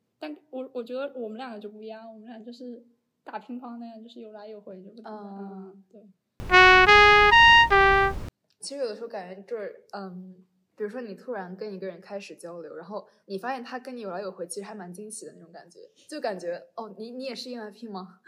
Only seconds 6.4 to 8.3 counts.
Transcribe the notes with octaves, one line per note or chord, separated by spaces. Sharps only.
F#4
G#4
A#5
G4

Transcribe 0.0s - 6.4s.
但我我觉得我们两个就不一样，我们俩就是打乒乓那样，就是有来有回，就不停的，嗯嗯，对。